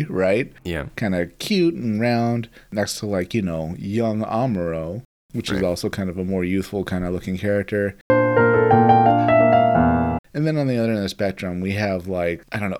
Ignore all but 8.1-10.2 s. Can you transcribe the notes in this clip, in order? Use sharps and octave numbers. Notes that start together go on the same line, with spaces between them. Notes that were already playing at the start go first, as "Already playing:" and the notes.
Already playing: A#2 D4 C5
A#2 A#4
A4
A#2 G5
G5
D4 F5
E5
A#3
F5
E2